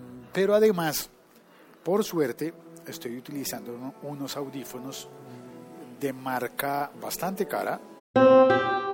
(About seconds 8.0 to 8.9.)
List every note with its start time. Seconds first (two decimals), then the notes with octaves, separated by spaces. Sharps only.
8.16 C4
8.50 G4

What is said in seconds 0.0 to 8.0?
pero además, por suerte, estoy utilizando unos audífonos de marca bastante cara,